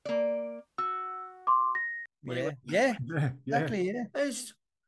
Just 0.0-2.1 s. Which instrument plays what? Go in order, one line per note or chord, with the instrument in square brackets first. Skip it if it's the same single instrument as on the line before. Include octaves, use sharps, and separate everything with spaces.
[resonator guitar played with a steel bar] A#3 D5
[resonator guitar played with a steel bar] F#4 [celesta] E6
[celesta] C6 D6
A#6